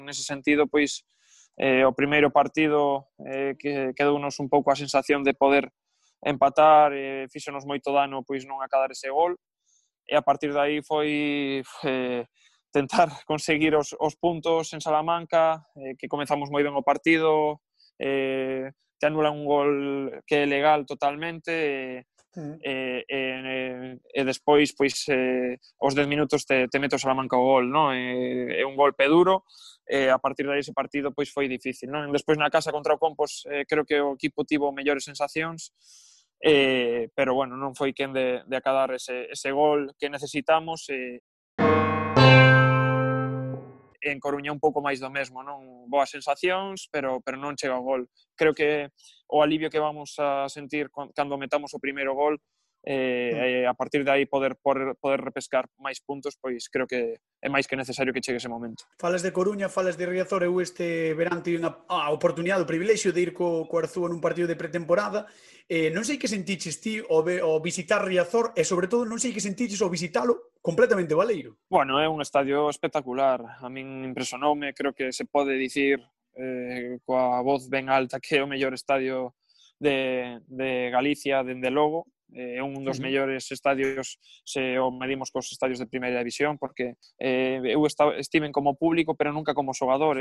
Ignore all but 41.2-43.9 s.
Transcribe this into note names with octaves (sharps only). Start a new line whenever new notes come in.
G2 D#3 A3
C3 C4 A4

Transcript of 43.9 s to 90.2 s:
eh, en Coruña un pouco máis do mesmo, non boas sensacións, pero, pero non chega o gol. Creo que o alivio que vamos a sentir cando metamos o primeiro gol eh, e eh, a partir de aí poder, poder, poder repescar máis puntos, pois creo que é máis que necesario que chegue ese momento. Falas de Coruña, falas de Riazor, eu este verán tive unha a oportunidade, o privilexio de ir co, co Arzúa nun partido de pretemporada, eh, non sei que sentiches ti o, o visitar Riazor e sobre todo non sei que sentiches o visitalo completamente valeiro. Bueno, é un estadio espectacular, a min impresionoume, creo que se pode dicir eh, coa voz ben alta que é o mellor estadio de, de Galicia dende logo Eh, é un dos mellores estadios se o medimos cos estadios de primeira división porque eh, eu esta, estiven como público pero nunca como xogador